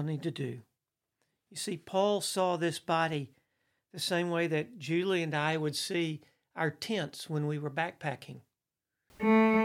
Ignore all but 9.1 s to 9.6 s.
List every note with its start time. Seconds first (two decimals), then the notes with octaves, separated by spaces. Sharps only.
9.23 A3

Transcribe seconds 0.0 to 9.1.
need to do. You see, Paul saw this body the same way that Julie and I would see our tents when we were backpacking.